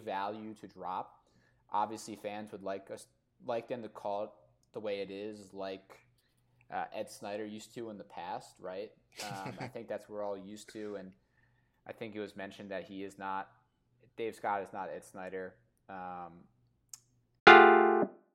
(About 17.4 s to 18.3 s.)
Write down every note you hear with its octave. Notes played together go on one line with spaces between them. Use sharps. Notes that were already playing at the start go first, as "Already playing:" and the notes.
A3 F4 G4 G#4 F5 F#5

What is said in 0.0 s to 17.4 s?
value to drop. Obviously, fans would like us like them to call it the way it is, like uh, Ed Snider used to in the past, right? Um, I think that's what we're all used to, and I think it was mentioned that he is not Dave Scott is not Ed Snider. Um,